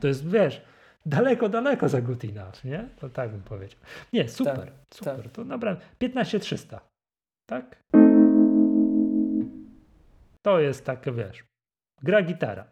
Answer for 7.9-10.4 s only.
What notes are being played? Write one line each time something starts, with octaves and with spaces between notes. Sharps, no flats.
A3 C4 D#4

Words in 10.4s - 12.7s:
To jest tak, wiesz, gra gitara.